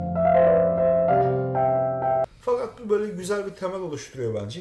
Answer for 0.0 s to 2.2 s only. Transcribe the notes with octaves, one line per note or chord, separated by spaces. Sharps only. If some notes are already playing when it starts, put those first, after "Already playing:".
Already playing: F2 D3 A3 F5
E5
F5
C5 E5
B4 D5
C5 E5
C3 G3 C4 D5 F5
E5 G5
E5 G5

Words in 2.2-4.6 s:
Fakat bu böyle güzel bir temel oluşturuyor bence.